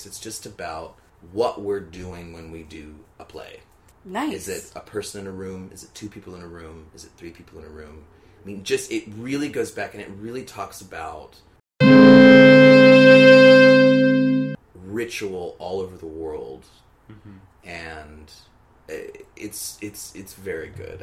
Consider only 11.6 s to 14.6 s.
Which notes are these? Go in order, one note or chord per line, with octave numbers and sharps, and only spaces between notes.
D3 G#3 C4 C5